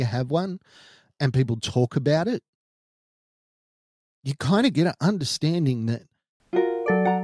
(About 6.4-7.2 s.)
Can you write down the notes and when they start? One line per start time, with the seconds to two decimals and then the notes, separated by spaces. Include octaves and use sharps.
6.53 F4 F#4 A#4
6.86 F#3 A4 D5
7.05 F#5 A#5